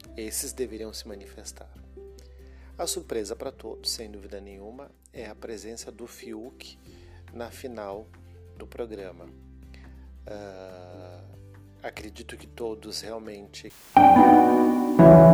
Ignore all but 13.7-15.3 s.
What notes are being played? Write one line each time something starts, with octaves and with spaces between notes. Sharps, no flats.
D4 G5
B3 D#4 F#4
D2 C#3 E3 F#3 E4